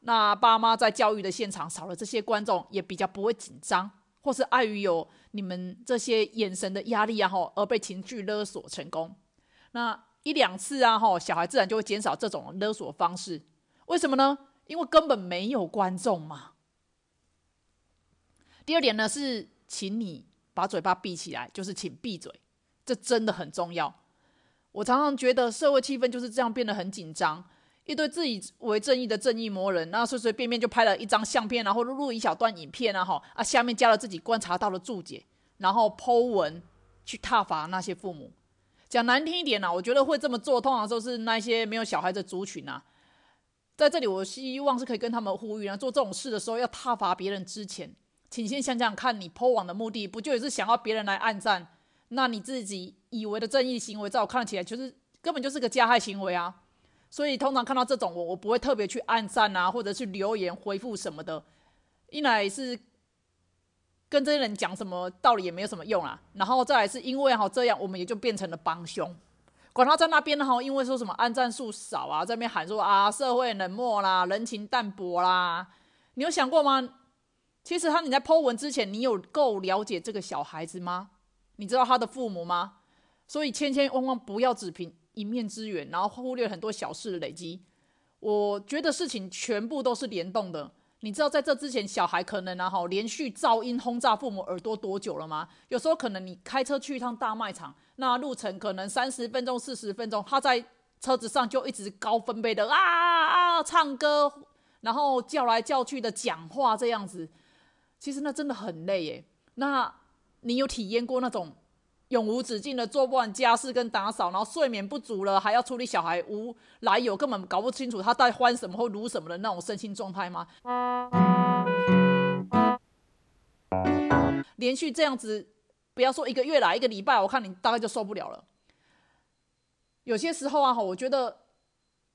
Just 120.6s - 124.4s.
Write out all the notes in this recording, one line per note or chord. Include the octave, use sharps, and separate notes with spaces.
B3
F3 F#3 G#3 B3
B4
C#3 F#3
A3 B3 E4
F#2
D4 F#4
E2 A2 C#3 E4 F#6